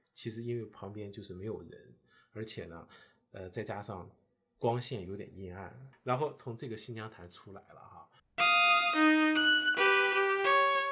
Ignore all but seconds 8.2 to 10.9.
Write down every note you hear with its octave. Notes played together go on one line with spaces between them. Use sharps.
F5 D#6
D#4
F#6
G4 B4
G4
C#5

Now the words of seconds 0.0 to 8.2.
其实因为旁边就是没有人，而且呢，呃，再加上光线有点阴暗，然后从这个新娘潭出来了哈。